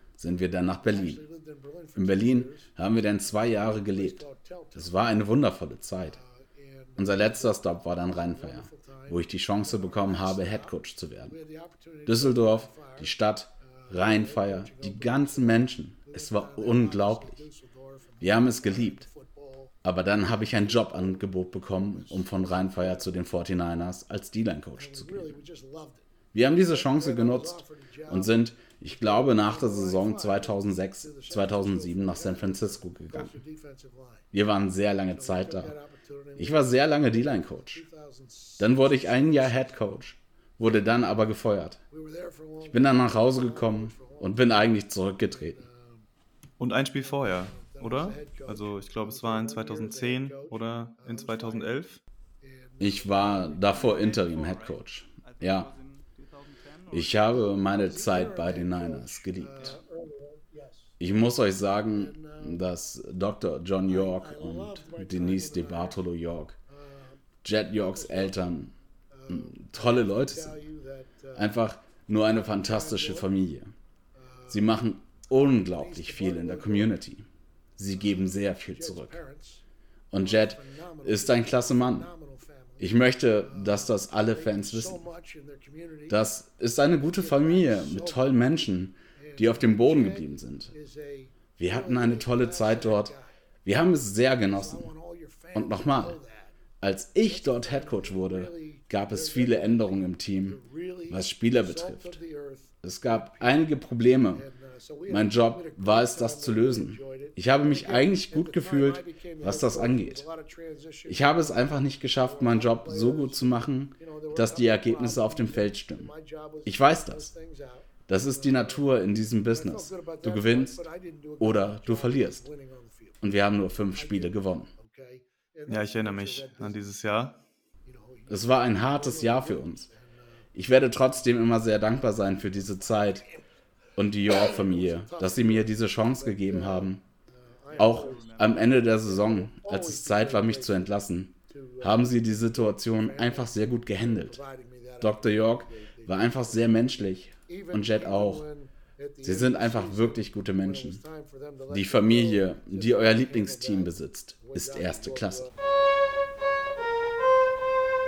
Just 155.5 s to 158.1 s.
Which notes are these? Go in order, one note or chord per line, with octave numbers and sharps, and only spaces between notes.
C#5
C#5
A#4
C5
C5